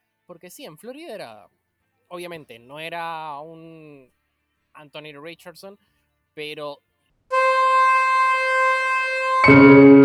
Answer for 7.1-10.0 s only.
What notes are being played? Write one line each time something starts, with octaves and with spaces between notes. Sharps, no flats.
C5
C#3 C#7